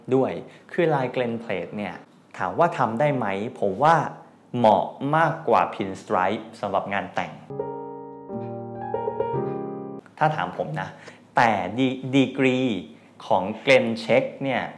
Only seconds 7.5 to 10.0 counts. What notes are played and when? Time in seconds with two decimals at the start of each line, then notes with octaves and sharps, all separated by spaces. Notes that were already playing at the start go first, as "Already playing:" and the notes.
Already playing: C#3 G3 G4 G#4
7.59 A#4
8.29 A#2 G3
8.75 G5
8.81 G#5
8.94 A#4
9.07 A#4
9.20 A#4
9.33 C#3 F3 G#3 G4